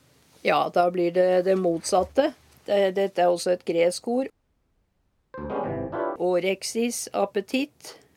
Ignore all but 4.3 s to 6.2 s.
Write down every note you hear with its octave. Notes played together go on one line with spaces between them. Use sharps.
D2 C5
G#3 B3 C#4 D4 G4
G#1 C3 E3
D4 E4 F4 G4 B4 C#5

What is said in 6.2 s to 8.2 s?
Orexis, appetitt.